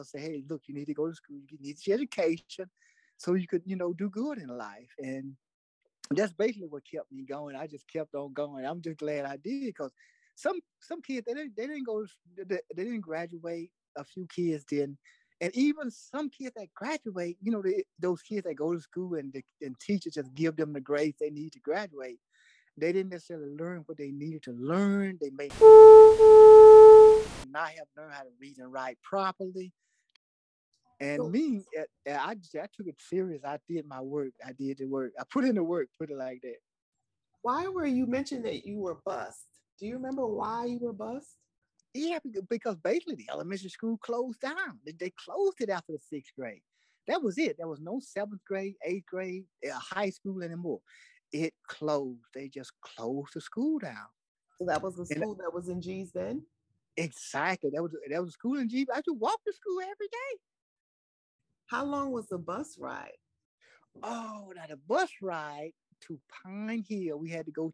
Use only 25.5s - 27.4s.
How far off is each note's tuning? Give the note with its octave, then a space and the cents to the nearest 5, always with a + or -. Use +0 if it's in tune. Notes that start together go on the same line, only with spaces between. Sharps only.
A4 -15
A4 -25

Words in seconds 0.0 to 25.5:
us say, hey, look, you need to go to school, you need your education so you could, you know, do good in life. And that's basically what kept me going. I just kept on going. I'm just glad I did because some some kids they didn't they didn't go they, they didn't graduate. A few kids didn't and even some kids that graduate, you know, they, those kids that go to school and the, and teachers just give them the grades they need to graduate. They didn't necessarily learn what they needed to learn. They may